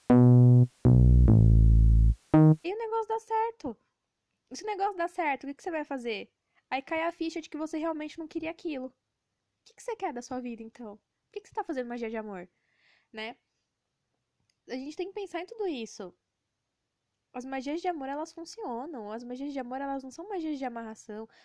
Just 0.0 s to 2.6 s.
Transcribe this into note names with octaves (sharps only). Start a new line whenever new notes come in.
B2
B1
A1
D#3